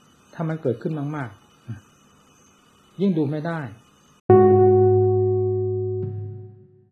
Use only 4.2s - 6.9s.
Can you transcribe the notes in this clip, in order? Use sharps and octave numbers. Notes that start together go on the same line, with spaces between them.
G#2 F#4